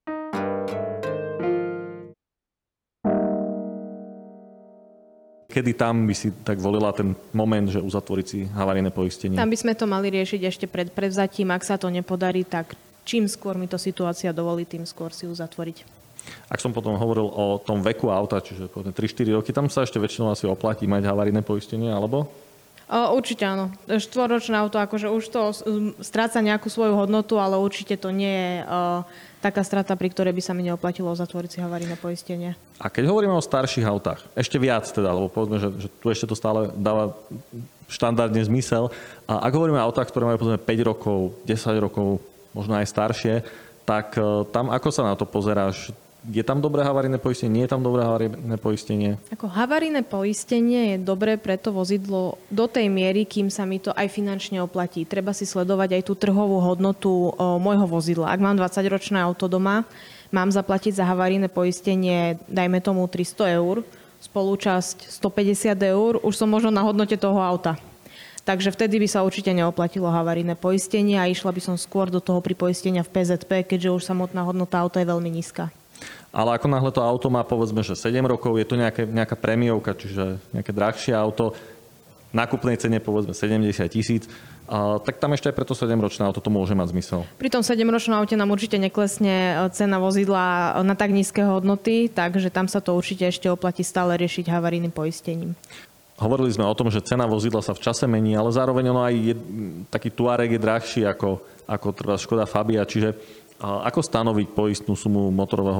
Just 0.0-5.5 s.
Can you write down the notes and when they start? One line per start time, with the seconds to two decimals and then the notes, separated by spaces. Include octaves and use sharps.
0.07 D#4
0.33 G2 A#3 D#4 B4
0.68 G#2 A3 E5
1.03 D#3 D4 C5
1.39 F3 F4
3.04 G3 G#3 A#3 D#4 E5 F#5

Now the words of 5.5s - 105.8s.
kedy tam by si tak volila ten moment, že uzatvoriť si havarijné poistenie? Tam by sme to mali riešiť ešte pred prevzatím. Ak sa to nepodarí, tak čím skôr mi to situácia dovolí, tým skôr si uzatvoriť. Ak som potom hovoril o tom veku auta, čiže 3-4 roky, tam sa ešte väčšinou asi oplatí mať havarijné poistenie, alebo? Určite áno. Štvoročné auto, akože už to stráca nejakú svoju hodnotu, ale určite to nie je taká strata, pri ktorej by sa mi neoplatilo zatvoriť si havarijné poistenie. A keď hovoríme o starších autách, ešte viac teda, lebo povedzme, že, že tu ešte to stále dáva štandardne zmysel. A ak hovoríme o autách, ktoré majú povedzme 5 rokov, 10 rokov, možno aj staršie, tak e, tam ako sa na to pozeráš? Je tam dobré havarijné poistenie, nie je tam dobré havarijné poistenie? Ako havarijné poistenie je dobré pre to vozidlo do tej miery, kým sa mi to aj finančne oplatí. Treba si sledovať aj tú trhovú hodnotu o, môjho vozidla. Ak mám 20-ročné auto doma, mám zaplatiť za havarijné poistenie, dajme tomu 300 eur, spolúčasť 150 eur, už som možno na hodnote toho auta. Takže vtedy by sa určite neoplatilo havarijné poistenie a išla by som skôr do toho pripoistenia v PZP, keďže už samotná hodnota auta je veľmi nízka. Ale ako náhle to auto má povedzme, že 7 rokov, je to nejaké, nejaká prémiovka, čiže nejaké drahšie auto, nákupnej cene povedzme 70 tisíc, a, tak tam ešte aj preto 7-ročné auto to môže mať zmysel. Pri tom 7-ročnom aute nám určite neklesne e, cena vozidla na tak nízke hodnoty, takže tam sa to určite ešte oplatí stále riešiť havarijným poistením. Hovorili sme o tom, že cena vozidla sa v čase mení, ale zároveň ono aj je, taký Tuareg je drahší ako, ako teda Škoda Fabia, čiže ako stanoviť poistnú sumu motorového